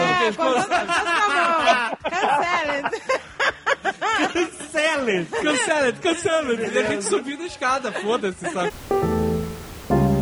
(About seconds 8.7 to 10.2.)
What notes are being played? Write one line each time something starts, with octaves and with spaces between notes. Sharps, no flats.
G4
E2 E3 A3 A4
C#2 C#3 G3 F4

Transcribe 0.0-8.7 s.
Cortando. É, pescoço. cortando o pescoço. Cancela. Canceled, canceled. E a gente subindo a escada, foda-se, sabe?